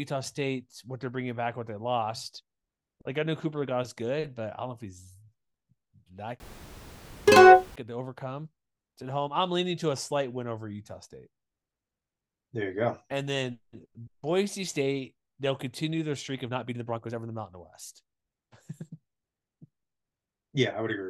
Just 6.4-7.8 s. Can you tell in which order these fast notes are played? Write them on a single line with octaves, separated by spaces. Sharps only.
G#4 C5 F#4